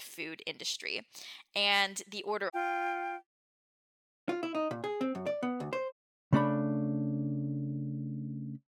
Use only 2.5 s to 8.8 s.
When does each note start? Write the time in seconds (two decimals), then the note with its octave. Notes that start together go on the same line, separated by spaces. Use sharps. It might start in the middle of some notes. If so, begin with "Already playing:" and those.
2.53 F4 G5
4.29 F4
4.43 E4
4.55 D#4
4.71 A#2
4.84 G#4
5.01 C4
5.15 F#2
5.26 D5
5.43 B3
5.60 D2
5.73 C5
6.33 C#3 A3 D4 B5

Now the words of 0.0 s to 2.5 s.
food industry. And the order